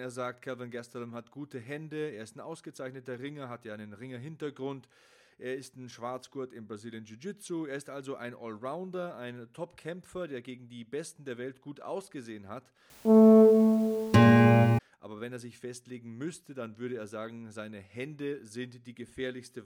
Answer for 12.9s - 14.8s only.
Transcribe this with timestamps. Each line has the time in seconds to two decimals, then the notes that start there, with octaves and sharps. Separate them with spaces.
13.07 A3
13.51 A3
14.14 A#2 G#3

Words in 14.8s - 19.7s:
Aber wenn er sich festlegen müsste, dann würde er sagen, seine Hände sind die gefährlichste